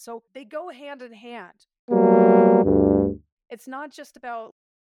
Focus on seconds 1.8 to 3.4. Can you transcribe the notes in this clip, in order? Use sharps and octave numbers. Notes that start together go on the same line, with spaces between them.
F#3 G3 A#3 B3
D2 G2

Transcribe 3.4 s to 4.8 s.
It's not just about